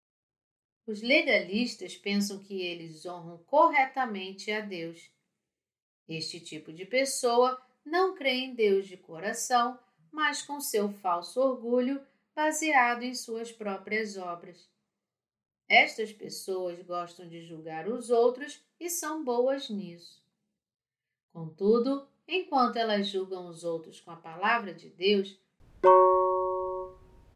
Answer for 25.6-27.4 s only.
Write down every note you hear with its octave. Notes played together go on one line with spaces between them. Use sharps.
F#4 C#5 A#5 C#6